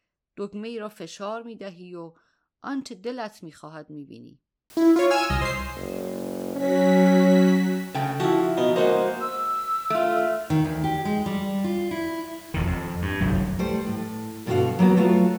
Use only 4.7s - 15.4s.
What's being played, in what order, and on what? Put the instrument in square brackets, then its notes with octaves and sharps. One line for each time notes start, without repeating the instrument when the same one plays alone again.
[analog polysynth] E4
F4 C#5
G#5 E6 F6 G#6
C2 D#5
C5 C7
[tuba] F#1
[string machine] F#3 F#4 B6 [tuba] C#4
[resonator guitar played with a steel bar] C#3 A3 G5
[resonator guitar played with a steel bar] F3 E4 [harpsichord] F#4
[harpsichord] B2 B3 [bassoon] D#4
[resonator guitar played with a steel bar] G#3 F#4 D#5 [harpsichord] A#3 [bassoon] C5
[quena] E6
[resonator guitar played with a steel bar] A3 F4
[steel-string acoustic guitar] D#3
D2
G4
G#3
G3
F4
E4
[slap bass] D#1 E2 D#3
F2
G2
G1 C2 F#2 F#3
[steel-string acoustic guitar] G3 A3 C5
A2
G2 B2 D3 A#3 F#4 F5
F#3 A#3 B3 F#4
F#3 A3 F4 F#4 F5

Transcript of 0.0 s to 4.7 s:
دکمه ای را فشار می دهی و آنچه دلت می خواهد می بینی.